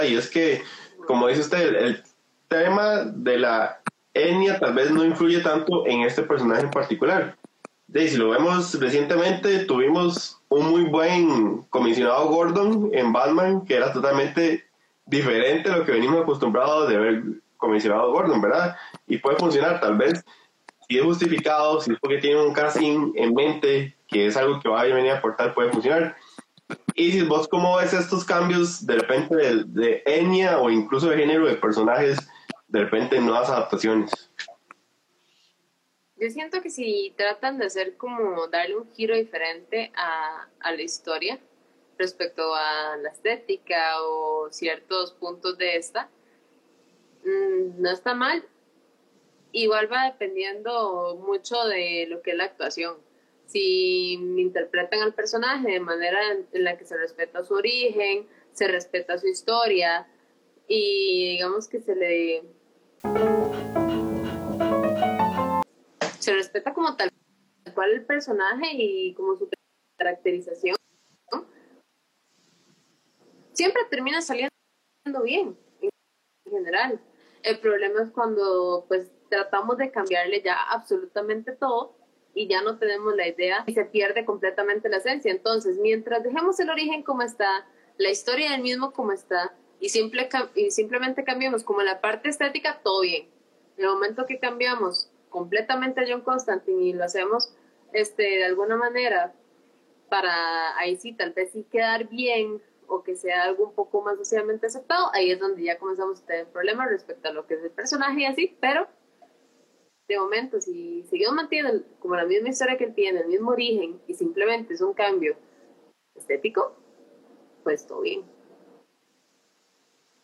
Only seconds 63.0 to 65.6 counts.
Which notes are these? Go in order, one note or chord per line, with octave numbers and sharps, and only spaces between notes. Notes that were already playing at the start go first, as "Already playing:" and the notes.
C#2 G#4
A4
A3 G#4
A1
A1
D#2 E4
A3
F#1
E3
G#1
E4
A3
C#5
G#1 D#5
A3 F#5
F#2 A5
C4 C6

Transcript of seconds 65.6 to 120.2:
se respeta como tal cual el personaje y como su caracterización, siempre termina saliendo bien en general. El problema es cuando pues tratamos de cambiarle ya absolutamente todo y ya no tenemos la idea y se pierde completamente la esencia. Entonces, mientras dejemos el origen como está, la historia del mismo como está y, simple, y simplemente cambiamos como la parte estética, todo bien. En el momento que cambiamos completamente a John Constantine y lo hacemos este, de alguna manera para ahí sí tal vez sí quedar bien o que sea algo un poco más socialmente aceptado, ahí es donde ya comenzamos a tener problemas respecto a lo que es el personaje y así, pero de momento si seguimos manteniendo como la misma historia que él tiene, el mismo origen y simplemente es un cambio estético, pues todo bien.